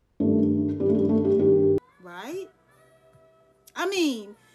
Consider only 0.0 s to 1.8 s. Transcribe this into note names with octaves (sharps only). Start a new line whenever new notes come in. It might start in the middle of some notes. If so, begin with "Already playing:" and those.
G2 D#3 A3
G2 D#3 G3
A3
G3
A3
G4
G2 D#3 G4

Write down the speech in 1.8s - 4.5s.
right? I mean,